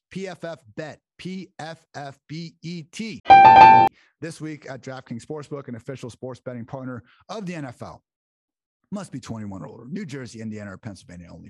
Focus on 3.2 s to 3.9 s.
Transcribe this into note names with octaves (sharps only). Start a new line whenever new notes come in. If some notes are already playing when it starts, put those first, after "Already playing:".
G5
A5
G5
A5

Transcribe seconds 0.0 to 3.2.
PFFBET. PFFBET